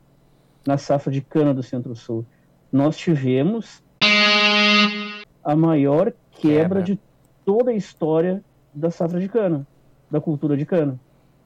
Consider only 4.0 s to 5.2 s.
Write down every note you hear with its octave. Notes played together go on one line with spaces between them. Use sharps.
G#3